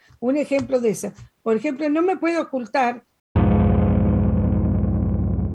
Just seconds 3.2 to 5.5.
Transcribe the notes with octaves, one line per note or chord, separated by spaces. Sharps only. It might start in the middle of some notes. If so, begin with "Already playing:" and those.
B1 F2 G#2